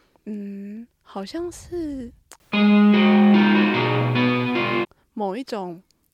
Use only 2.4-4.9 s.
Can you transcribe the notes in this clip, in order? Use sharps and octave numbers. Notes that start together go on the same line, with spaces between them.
G#3 G#4
G#3 F#4
D#4 F4
F#4
B2 G#4
B3 B4
F4